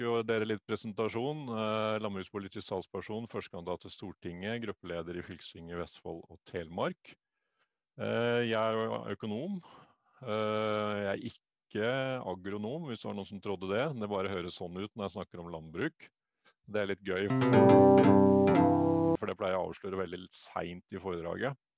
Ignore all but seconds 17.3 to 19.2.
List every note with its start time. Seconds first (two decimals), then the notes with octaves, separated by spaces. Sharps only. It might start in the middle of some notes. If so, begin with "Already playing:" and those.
Already playing: C3
17.41 B2
17.52 A2 G3
17.69 G2
17.97 A2
18.03 G2 G3
18.47 F2
18.55 G2 E3